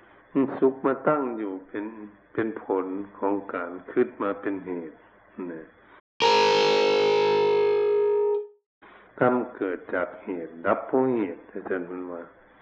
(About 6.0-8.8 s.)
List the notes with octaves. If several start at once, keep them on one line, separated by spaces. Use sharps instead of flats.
G#4 A#4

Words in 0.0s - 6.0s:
สุขมาตั้งอยู่เป็นเป็นผลของการคิดมาเป็นเหตุนี่